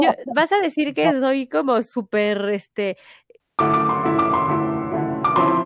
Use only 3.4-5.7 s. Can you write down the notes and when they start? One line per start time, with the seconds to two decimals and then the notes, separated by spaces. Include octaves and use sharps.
3.59 D3 A3 E4 D6
3.74 D6
3.89 C6
4.03 D3 A3 E4
4.19 D6
4.34 C6
4.48 D3 A3 E4
4.92 D3 A3 E4
5.24 D6
5.36 F3 C4 E4 C6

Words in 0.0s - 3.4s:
vas a decir que soy como súper, este,